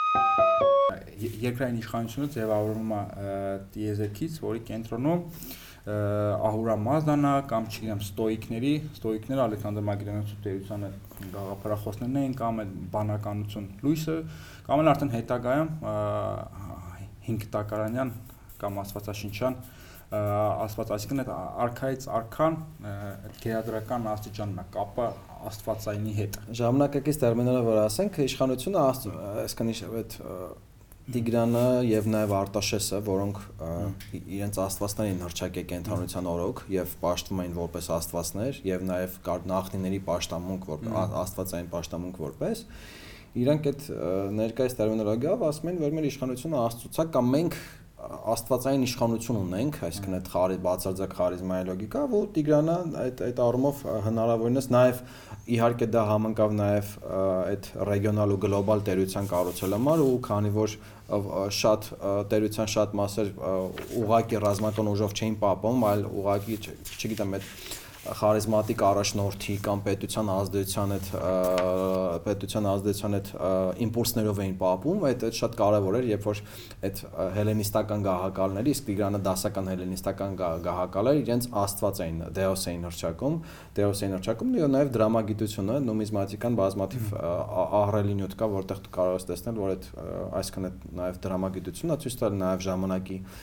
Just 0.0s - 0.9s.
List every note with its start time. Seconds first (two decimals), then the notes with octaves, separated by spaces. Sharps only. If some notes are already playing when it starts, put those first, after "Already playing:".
Already playing: D#6
0.15 G5
0.38 E5
0.61 C#5 C#6